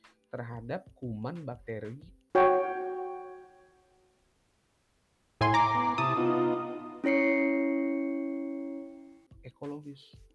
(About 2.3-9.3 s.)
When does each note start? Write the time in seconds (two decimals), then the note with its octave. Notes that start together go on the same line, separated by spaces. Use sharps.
2.35 F#4 C#5 G5
5.41 A2 G#5 C6
5.54 A#5 D6
5.75 B3
5.98 C3 E4 A5 D#6
6.17 B3 D#4 F4
7.04 C#4 E4 C#5 C7 C#7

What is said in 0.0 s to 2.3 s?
terhadap kuman bakteri